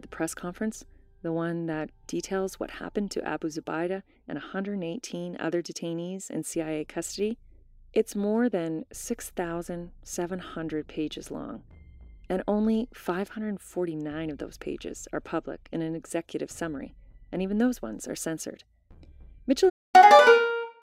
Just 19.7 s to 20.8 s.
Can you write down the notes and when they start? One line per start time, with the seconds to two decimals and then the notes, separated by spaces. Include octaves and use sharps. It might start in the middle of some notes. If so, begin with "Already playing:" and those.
19.95 F#4
20.03 G#4
20.11 D5
20.19 B4
20.27 A#4